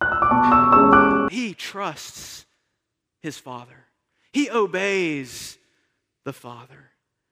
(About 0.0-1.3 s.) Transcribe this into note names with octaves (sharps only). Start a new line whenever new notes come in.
F#6
E6
D6
B2 A5 C#6
C#6 E6
G#3 C#4 C#6 E6
D6 F#6